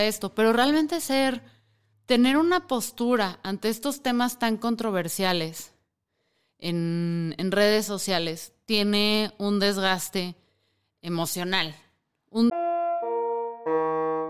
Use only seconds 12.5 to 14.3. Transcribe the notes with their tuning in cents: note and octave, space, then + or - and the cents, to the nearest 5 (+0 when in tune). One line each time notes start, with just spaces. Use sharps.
F4 -35
A#3 +0
D#3 +40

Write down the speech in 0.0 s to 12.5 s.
esto, pero realmente ser, tener una postura ante estos temas tan controversiales en, en redes sociales tiene un desgaste emocional. Un